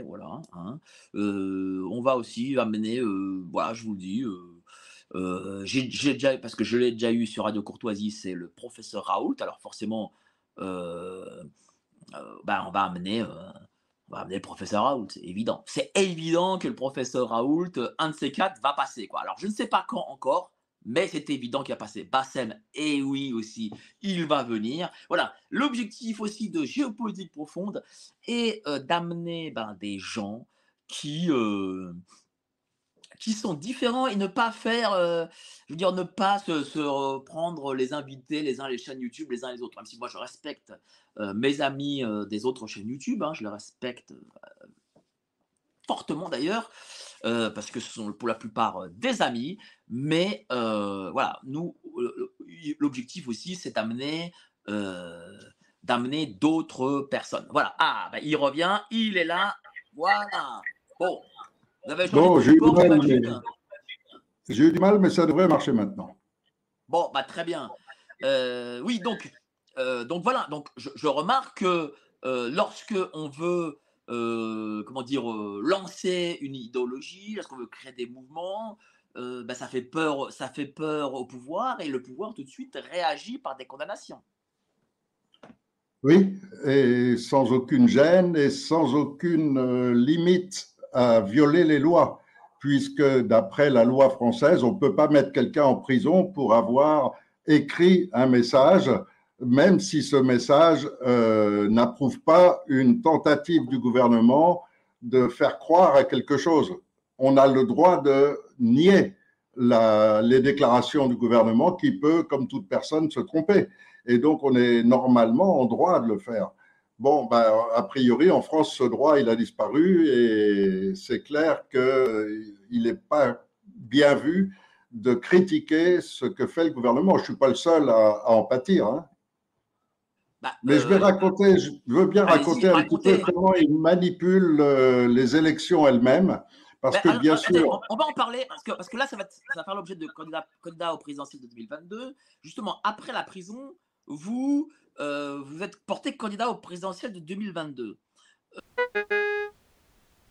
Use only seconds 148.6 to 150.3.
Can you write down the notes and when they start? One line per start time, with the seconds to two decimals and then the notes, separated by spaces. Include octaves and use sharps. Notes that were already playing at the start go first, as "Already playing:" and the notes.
148.78 B4
148.95 G#4
149.11 G#4